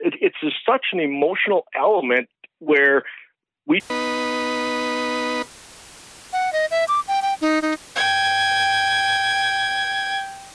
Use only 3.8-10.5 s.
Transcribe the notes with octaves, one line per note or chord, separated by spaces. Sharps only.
B3 D#4 B4
F#5
D#5
E5
D6
G5
G5
D#4
D#4
G5 G#6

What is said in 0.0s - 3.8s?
it. It's such an emotional element where we